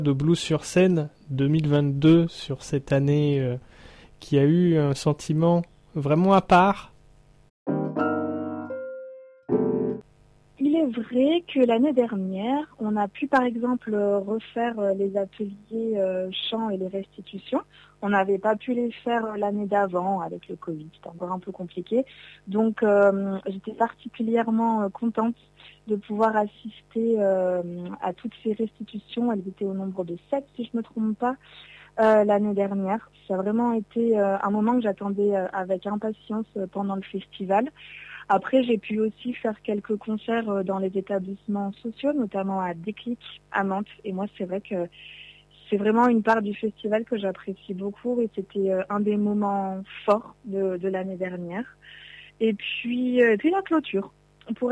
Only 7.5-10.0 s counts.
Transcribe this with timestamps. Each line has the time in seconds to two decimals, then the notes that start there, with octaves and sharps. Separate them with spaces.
7.67 D#3 G3 A#3 C4
7.96 G1 D#4 A#4 F#5 E6 F6
8.70 C5
9.49 E2 C3 F3 G3 A3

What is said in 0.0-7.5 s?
de blues sur scène 2022 sur cette année euh, qui a eu un sentiment vraiment à part.